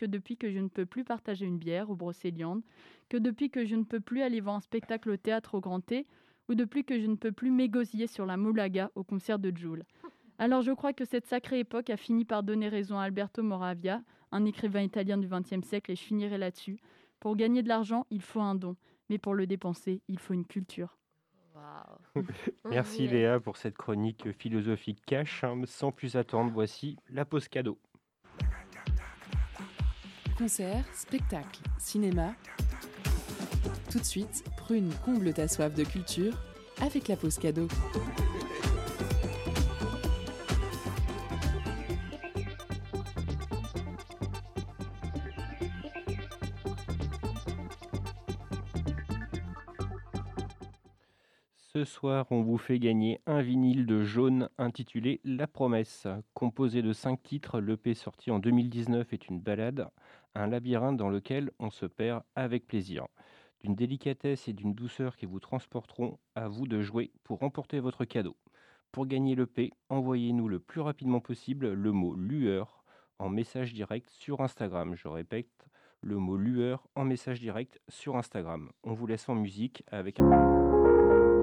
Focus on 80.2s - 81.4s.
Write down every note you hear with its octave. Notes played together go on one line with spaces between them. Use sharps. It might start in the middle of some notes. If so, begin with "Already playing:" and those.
Already playing: C#2 C#3 F3
F5
G#4
A#4
G#4
A#4
G#4